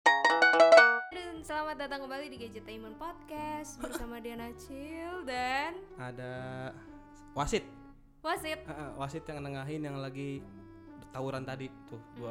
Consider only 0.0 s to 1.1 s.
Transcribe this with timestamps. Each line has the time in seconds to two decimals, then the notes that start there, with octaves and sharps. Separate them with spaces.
0.06 C#3 A#5
0.25 A#5
0.30 E3
0.42 F#5
0.53 E3
0.60 E5
0.72 E5
0.77 A#3 F#5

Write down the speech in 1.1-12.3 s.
dan selamat datang kembali di Gadgetainment Podcast bersama Diana Cil dan Ada wasit. Wasit. Eh, wasit yang nengahin yang lagi tawuran tadi tuh dua